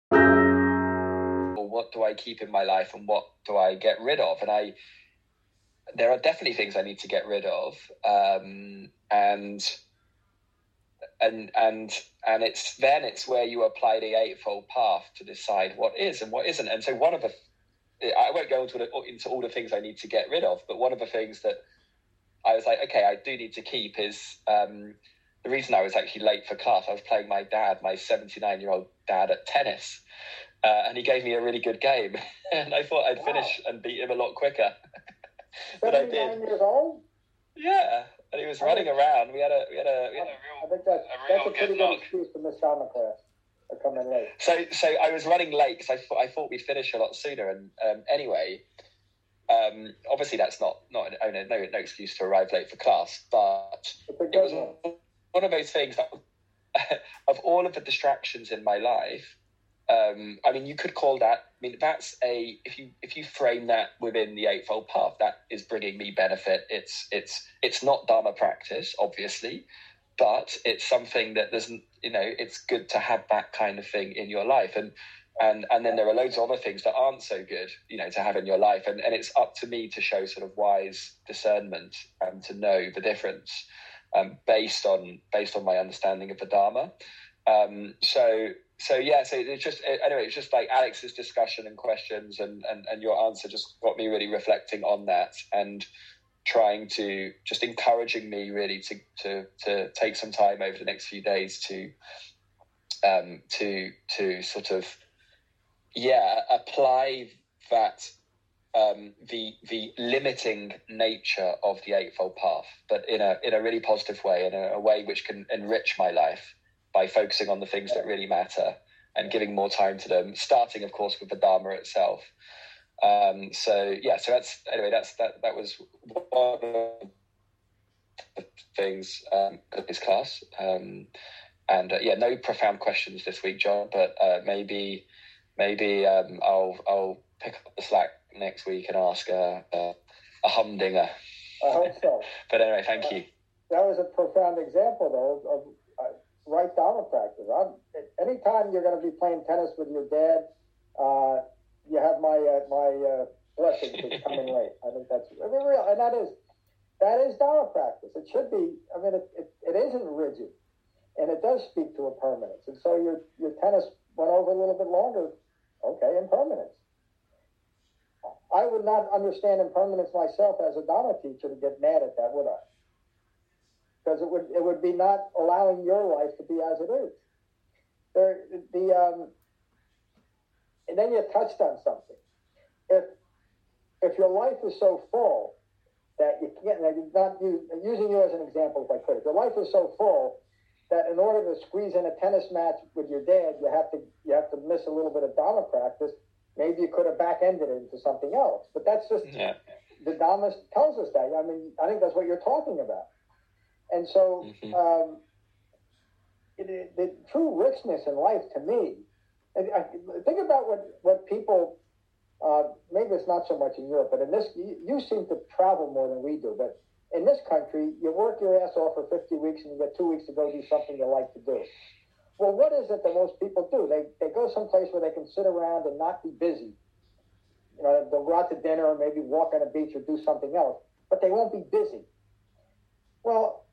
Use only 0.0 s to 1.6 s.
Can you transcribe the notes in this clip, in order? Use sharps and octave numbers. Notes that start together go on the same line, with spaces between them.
F#2 G#4 E6 G6 A#6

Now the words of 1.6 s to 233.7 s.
well, what do I keep in my life and what do I get rid of? And I, there are definitely things I need to get rid of, um, and and and and it's then it's where you apply the eightfold path to decide what is and what isn't. And so one of the, I won't go into the, into all the things I need to get rid of, but one of the things that I was like, okay, I do need to keep is. Um, the reason I was actually late for class, I was playing my dad, my 79 year old dad, at tennis. Uh, and he gave me a really good game. and I thought I'd wow. finish and beat him a lot quicker. but I did. years old? Yeah. And he was I running think, around. We had a we had a we had a real I think that's, a, that's a pretty good excuse for miss out on the class. Come in late. So, so I was running late because I thought I thought we'd finish a lot sooner. And um, anyway, um, obviously that's not not no, no no excuse to arrive late for class, but it was one of those things that, of all of the distractions in my life. Um, I mean, you could call that. I mean, that's a if you if you frame that within the eightfold path, that is bringing me benefit. It's it's it's not dharma practice, obviously, but it's something that doesn't. you know it's good to have that kind of thing in your life and and and then there are loads of other things that aren't so good you know to have in your life and, and it's up to me to show sort of wise discernment and to know the difference um, based on based on my understanding of the dharma um, so so yeah so it's just anyway it's just like alex's discussion and questions and, and and your answer just got me really reflecting on that and trying to just encouraging me really to to to take some time over the next few days to um to to sort of yeah, apply that um, the the limiting nature of the eightfold path, but in a in a really positive way, in a, a, way which can enrich my life by focusing on the things that really matter and giving more time to them. Starting, of course, with the Dharma itself. Um, so yeah, so that's anyway. That's that. That was one of the things um, of this class. Um, and uh, yeah, no profound questions this week, John, but uh, maybe maybe um, I'll I'll pick up the slack next week and ask a, a, a humdinger. I hope so. but anyway, thank you. That was a profound example, though, of uh, right Dharma practice. I'm, anytime you're going to be playing tennis with your dad, uh, you have my uh, my uh, blessing to come in late. I think that's I mean, real, and that is that is Dharma practice. It should be. I mean, it, it, it isn't rigid, and it does speak to a permanence. And so your your tennis went over a little bit longer Okay, impermanence. I would not understand impermanence myself as a Dharma teacher to get mad at that, would I? Because it would it would be not allowing your life to be as it is. There, the um, and then you touched on something. If if your life is so full that you can't, not using you as an example, if I could, if your life is so full that in order to squeeze in a tennis match with your dad, you have to you have to miss a little bit of Dharma practice. Maybe you could have back ended it into something else. But that's just yeah. the Dharma tells us that. I mean, I think that's what you're talking about. And so, mm-hmm. um, it, it, the true richness in life, to me, I, I think about what what people. Uh, maybe it's not so much in Europe, but in this, you, you seem to travel more than we do. But in this country, you work your ass off for 50 weeks and you get two weeks to go do something you like to do. Well, what is it that most people do? They, they go someplace where they can sit around and not be busy. You know, they'll go out to dinner or maybe walk on a beach or do something else, but they won't be busy. Well,